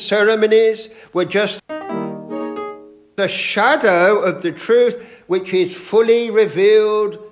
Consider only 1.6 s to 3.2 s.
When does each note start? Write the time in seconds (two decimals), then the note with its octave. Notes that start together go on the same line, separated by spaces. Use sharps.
1.69 D#4
1.81 G4
1.89 D#3 G3 A#3 E4
2.29 A#3 D#4 G#4 C#5
2.56 G#4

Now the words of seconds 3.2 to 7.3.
a shadow of the truth which is fully revealed